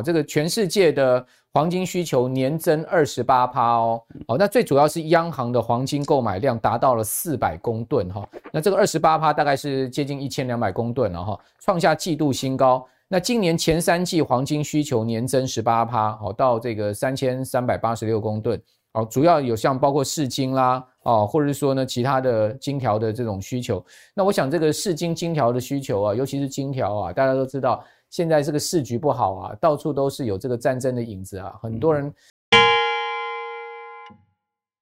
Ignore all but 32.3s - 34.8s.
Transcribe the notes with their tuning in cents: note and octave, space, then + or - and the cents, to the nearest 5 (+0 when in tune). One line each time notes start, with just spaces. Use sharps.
A#4 +0 G#5 +5 C6 -25